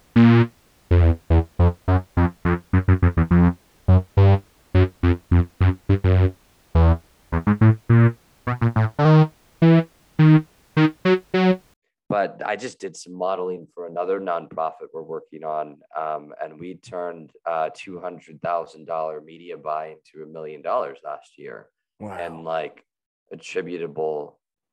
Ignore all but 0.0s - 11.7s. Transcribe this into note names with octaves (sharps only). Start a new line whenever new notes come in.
A#2
F2
E2
E2
F2
F#2
F2
F2
F#2
F#2
F2
E2
F2
F#2
G2
F#2
F2
F2
F#2
G2
F#2
E2
E2
G#2
A2
A#2
B2
A#2
A2
D3
D#3
E3
D#3
D#3
F#3
F#3